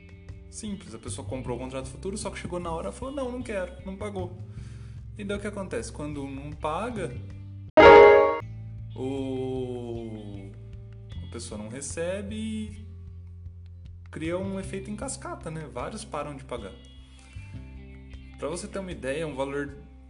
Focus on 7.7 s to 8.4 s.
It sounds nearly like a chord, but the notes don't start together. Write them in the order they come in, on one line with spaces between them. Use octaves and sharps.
D#4 G#4 A#4 C#5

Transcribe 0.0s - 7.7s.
Simples, a pessoa comprou o contrato futuro, só que chegou na hora e falou: não, não quero, não pagou. E daí o que acontece? Quando não paga,